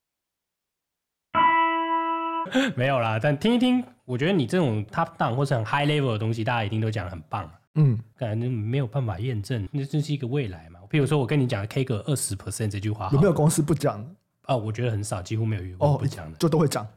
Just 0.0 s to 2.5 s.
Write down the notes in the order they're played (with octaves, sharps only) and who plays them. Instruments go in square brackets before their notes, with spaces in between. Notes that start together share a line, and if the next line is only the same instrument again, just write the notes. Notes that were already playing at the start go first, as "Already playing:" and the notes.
[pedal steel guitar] E4 B5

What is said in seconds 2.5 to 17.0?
没有啦，但听一听。我觉得你这种 top down 或是很 high level 的东西，大家一定都讲得很棒。嗯，感觉没有办法验证，那这是一个未来嘛？比如说我跟你讲 K 个二十 percent 这句话，有没有公司不讲？哦，我觉得很少，几乎没有遇过不讲的，哦，就都会讲。